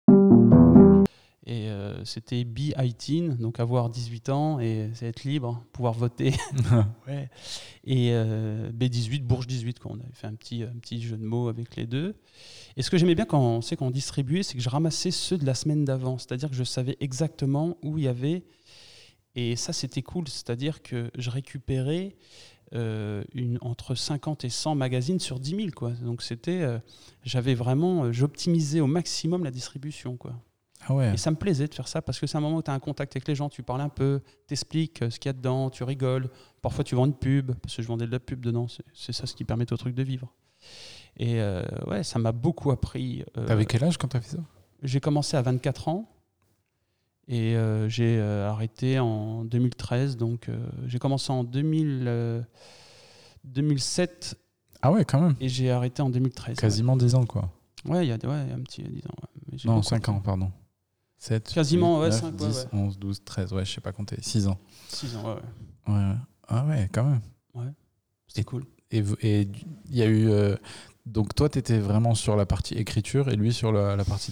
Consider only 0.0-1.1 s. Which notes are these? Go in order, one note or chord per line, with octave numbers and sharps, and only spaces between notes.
G3
A#2
E2
G3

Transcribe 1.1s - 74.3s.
Et euh, c'était Be 18, donc avoir 18 ans et c'est être libre, pouvoir voter. ouais. Et euh, B18, Bourges 18, quoi. On avait fait un petit, un petit jeu de mots avec les deux. Et ce que j'aimais bien quand quand on distribuait, c'est que je ramassais ceux de la semaine d'avant. C'est-à-dire que je savais exactement où il y avait. Et ça, c'était cool. C'est-à-dire que je récupérais euh, une, entre 50 et 100 magazines sur 10 000. Quoi. Donc c'était, euh, j'avais vraiment, euh, j'optimisais au maximum la distribution. Quoi. Ah ouais. Et ça me plaisait de faire ça parce que c'est un moment où tu as un contact avec les gens, tu parles un peu, t'expliques euh, ce qu'il y a dedans, tu rigoles. Parfois tu vends une pub, parce que je vendais de la pub dedans, c'est- ça ce qui permet au truc de vivre. Et euh, ouais, ça m'a beaucoup appris. euh, T'avais quel âge quand t'as fait ça? j'ai commencé à 24 ans et euh, j'ai arrêté en 2013. Donc j'ai commencé en 2000, euh, 2007 Ah ouais, quand même. et j'ai arrêté en 2013. Quasiment 10 ans quoi. Ouais, il y a ouais, un petit 10 ans. ouais. Mais Non, beaucoup 5 ans, pardon. 7, Quasiment, ouais, cinq, ouais, 10, ouais. 11, 12, 13, ouais, je sais pas compter. 6 ans. 6 ans, ouais, ouais. Ouais. ouais. Ah ouais, quand même. C'était Et- cool. Et vous- et il y a eu. euh, donc toi, tu étais vraiment sur la partie écriture et lui sur la, la partie